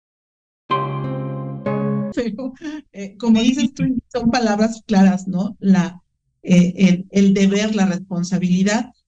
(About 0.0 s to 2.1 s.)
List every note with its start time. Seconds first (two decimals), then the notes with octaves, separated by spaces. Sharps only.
0.70 C#2 G4 C6
1.04 C4
1.66 C#3 G#3 G#4 C#5